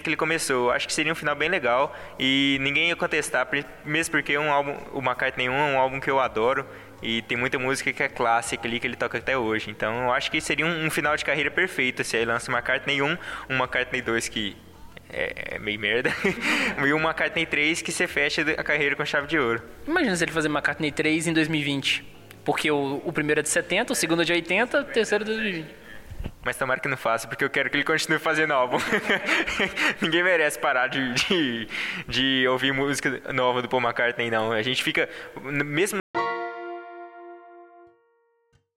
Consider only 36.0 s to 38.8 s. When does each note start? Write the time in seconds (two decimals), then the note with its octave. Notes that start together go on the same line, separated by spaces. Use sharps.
36.15 F4 A#4 A#5 C#6 B6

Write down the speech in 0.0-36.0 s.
que ele começou. Acho que seria um final bem legal. E ninguém ia contestar, mesmo porque um álbum, o McCartney 1 é um álbum que eu adoro. E tem muita música que é clássica ali que ele toca até hoje. Então eu acho que seria um, um final de carreira perfeito se ele lança uma McCartney 1, uma McCartney 2 que é, é meio merda. e uma McCartney 3 que você fecha a carreira com chave de ouro. Imagina se ele fazer McCartney 3 em 2020. Porque o, o primeiro é de 70, o segundo é de 80, o terceiro é de 2020. Mas tomara que não faça, porque eu quero que ele continue fazendo álbum. Ninguém merece parar de, de, de, ouvir música nova do Paul McCartney, não. A gente fica. Mesmo